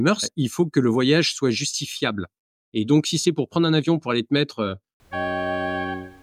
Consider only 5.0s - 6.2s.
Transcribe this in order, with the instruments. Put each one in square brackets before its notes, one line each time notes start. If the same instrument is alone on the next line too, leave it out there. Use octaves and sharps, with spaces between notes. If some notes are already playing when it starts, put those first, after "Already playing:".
[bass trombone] F#2 [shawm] C#5 [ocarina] D#5 [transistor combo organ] G5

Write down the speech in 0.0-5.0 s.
mœurs, il faut que le voyage soit justifiable. Et donc, si c'est pour prendre un avion pour aller te mettre